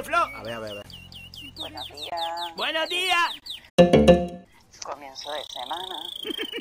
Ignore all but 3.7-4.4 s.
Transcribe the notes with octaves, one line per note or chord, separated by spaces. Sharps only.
F3
D2
F3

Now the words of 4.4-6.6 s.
comienzo de semana.